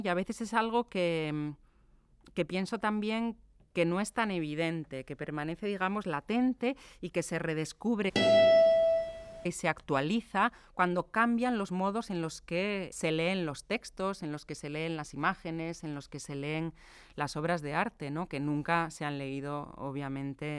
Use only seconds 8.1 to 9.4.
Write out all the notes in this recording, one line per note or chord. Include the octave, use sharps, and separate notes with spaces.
E5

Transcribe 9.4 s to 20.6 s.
y se actualiza cuando cambian los modos en los que se leen los textos, en los que se leen las imágenes, en los que se leen las obras de arte, ¿no? que nunca se han leído, obviamente,